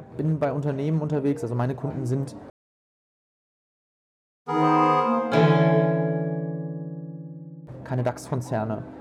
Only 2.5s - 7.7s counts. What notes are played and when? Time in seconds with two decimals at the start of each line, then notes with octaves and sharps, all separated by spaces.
4.48 D#3 B3 G#4 A#4
4.61 C5
5.06 A#3
5.32 D3 E3 C#4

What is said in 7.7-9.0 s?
keine DAX-Konzerne,